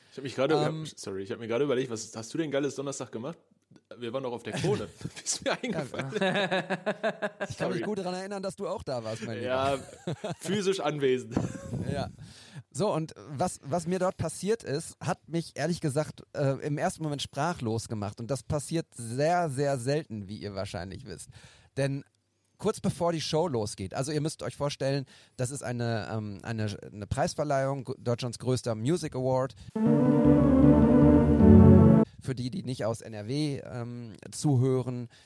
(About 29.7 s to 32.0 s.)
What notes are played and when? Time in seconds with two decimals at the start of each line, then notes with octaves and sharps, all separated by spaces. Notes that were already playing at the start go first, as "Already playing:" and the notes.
29.76 A3
29.86 D3 A#3
29.99 B3
30.05 D3
30.12 A#3
30.25 D2 B3
30.37 C#4
30.44 D2
30.50 C4
30.63 D3 B3
30.72 A3
30.82 D3 A#3
30.92 B3
31.01 D2 A#3
31.14 A#3
31.20 D2
31.40 F#2 A3
31.59 C#3
31.78 E3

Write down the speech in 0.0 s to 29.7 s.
Ich habe mich gerade, Ähm, sorry, ich habe mir gerade überlegt, was hast du denn geiles Donnerstag gemacht? Wir waren doch auf der Krone. ist mir eingefallen. Ich kann mich gut daran erinnern, dass du auch da warst, mein Lieber. Ja, physisch anwesend. Ja. So, und was, was mir dort passiert ist, hat mich ehrlich gesagt äh, im ersten Moment sprachlos gemacht. Und das passiert sehr, sehr selten, wie ihr wahrscheinlich wisst. Denn kurz bevor die Show losgeht, also ihr müsst euch vorstellen, das ist eine, ähm, eine, eine Preisverleihung, Deutschlands größter Music Award.